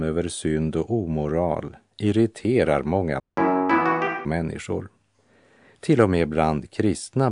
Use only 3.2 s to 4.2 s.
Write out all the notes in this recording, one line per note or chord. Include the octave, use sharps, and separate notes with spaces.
F#2 E4
E3 B3 E4
F#4
G4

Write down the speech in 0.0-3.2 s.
över synd och omoral irriterar många